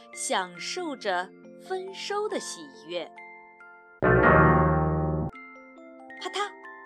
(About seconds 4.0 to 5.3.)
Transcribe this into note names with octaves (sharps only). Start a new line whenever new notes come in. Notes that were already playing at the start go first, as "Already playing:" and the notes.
B1 F3 A3
D#2 D#3 F3 F#3 A#3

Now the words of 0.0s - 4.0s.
享受着丰收的喜悦。